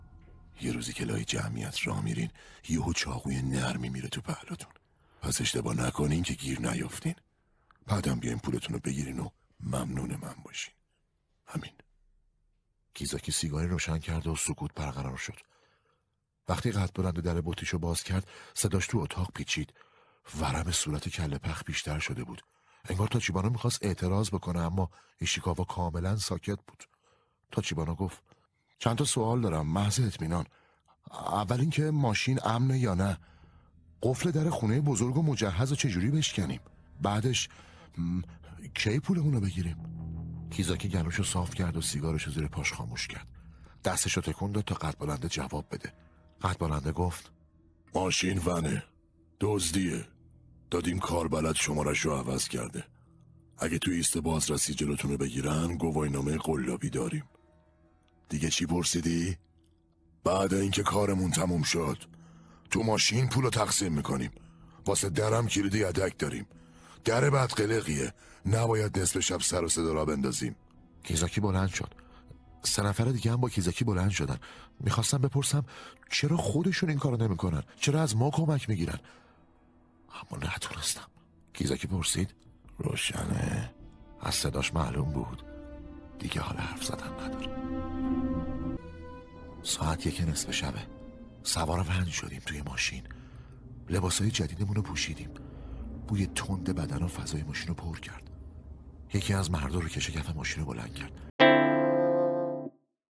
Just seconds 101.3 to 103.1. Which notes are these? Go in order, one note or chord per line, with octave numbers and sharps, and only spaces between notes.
D3 F3 C4 E4